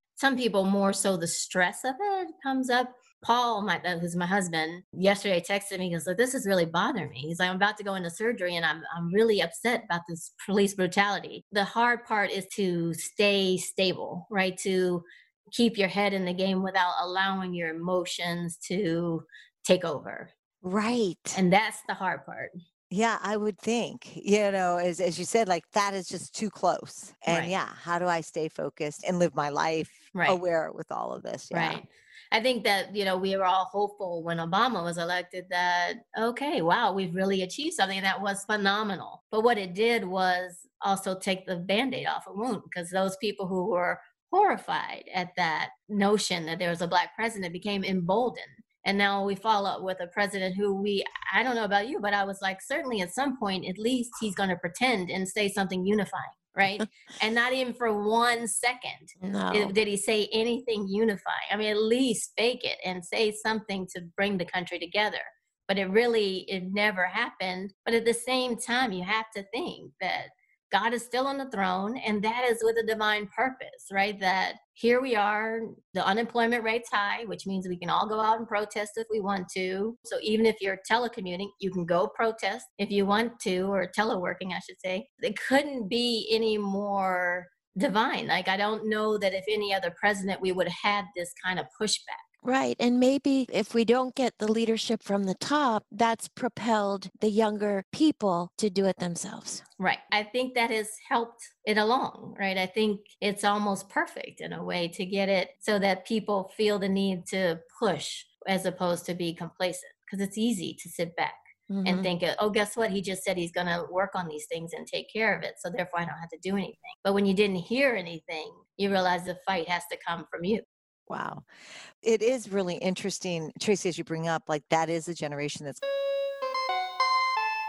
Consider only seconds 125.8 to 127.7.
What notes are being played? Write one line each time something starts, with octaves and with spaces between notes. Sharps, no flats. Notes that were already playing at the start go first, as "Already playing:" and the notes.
C#5
C5
C6
F#5
C6
A5